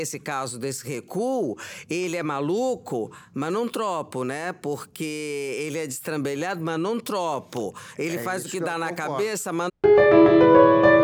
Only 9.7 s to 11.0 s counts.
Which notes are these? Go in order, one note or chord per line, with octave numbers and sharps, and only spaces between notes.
G#4
D5
E4
E4
B4
C#5
D5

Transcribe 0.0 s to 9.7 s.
esse caso desse recuo, ele é maluco, mas não tropo, né? Porque ele é destrambelhado, mas não tropo. Ele É faz o que que dá na concordo. cabeça, mas